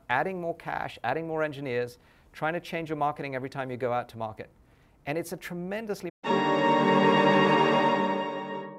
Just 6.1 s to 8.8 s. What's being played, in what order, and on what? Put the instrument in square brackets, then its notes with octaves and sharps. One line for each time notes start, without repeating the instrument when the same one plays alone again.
[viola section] D3 D#3 G3 A#3 C#5 A#5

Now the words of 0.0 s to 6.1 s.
adding more cash, adding more engineers, trying to change your marketing every time you go out to market. And it's a tremendously